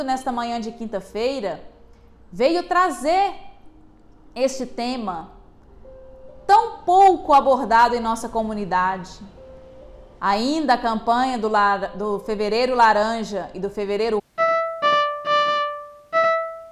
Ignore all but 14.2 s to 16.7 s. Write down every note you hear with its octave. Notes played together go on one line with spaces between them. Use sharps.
E5
D5
D5
E5